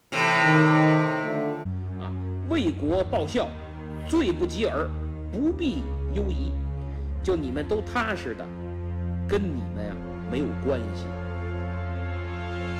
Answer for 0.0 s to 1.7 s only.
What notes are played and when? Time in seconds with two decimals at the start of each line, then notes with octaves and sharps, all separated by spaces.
0.12 A2 C3 E3
0.43 D#3
1.24 D3 F3 A3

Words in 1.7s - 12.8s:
啊？为国报效，罪不及耳，不必忧疑。就你们都踏实的，跟你们呀没有关系。